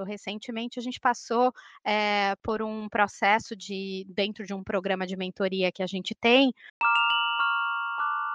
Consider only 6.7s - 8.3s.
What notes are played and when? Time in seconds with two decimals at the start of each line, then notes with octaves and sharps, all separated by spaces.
6.81 A#5 D6 F6 E7
6.95 F7
7.10 F#7
7.39 C#6 F6
7.98 A5 D6 F#6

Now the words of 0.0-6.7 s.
Recentemente a gente gente passou é, por um processo de dentro de um programa de mentoria que a gente tem